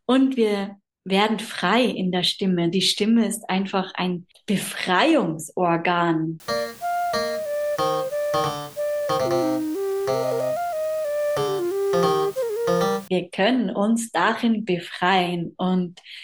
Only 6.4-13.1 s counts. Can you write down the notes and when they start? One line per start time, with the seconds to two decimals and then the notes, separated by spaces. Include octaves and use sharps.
6.48 A#3 D5
6.82 F5
7.13 A#3 D#5
7.46 D5
7.79 D#3 C5
8.11 D5
8.34 D#3
8.44 D3
8.77 D5
9.09 D#3 C5
9.20 C3
9.26 F4
9.31 C3
9.42 D#4
9.75 G4
10.07 C3 G#4
10.15 A#4
10.23 D#5
10.32 A#4
10.40 D#5
10.56 F5
10.73 D#5
11.05 D5
11.37 D3 G#4
11.48 G4
11.59 F4
11.71 G4
11.93 F3
12.03 D#3
12.36 C5
12.42 A#4
12.50 G#4
12.56 A#4
12.68 F3
12.81 G3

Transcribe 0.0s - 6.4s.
Und wir werden frei in der Stimme. Die Stimme ist einfach ein Befreiungsorgan.